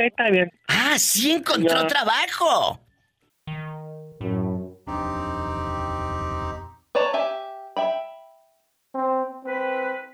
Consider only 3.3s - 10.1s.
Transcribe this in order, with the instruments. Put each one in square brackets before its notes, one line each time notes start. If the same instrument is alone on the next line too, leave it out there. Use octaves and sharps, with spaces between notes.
[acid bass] D#3
[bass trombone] F#2 [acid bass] A2
[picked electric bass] D#1 F2 D4 [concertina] C4 D#4 G4
[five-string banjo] B4 C#5 D5 A5 A#5
G4 E5 G#5
E5 G5 B5
[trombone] C4
[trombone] C4 [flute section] B4